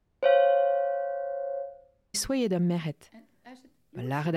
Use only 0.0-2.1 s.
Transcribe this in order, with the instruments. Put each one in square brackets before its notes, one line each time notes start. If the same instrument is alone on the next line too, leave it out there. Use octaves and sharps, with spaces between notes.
[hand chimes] C5 C#5 F5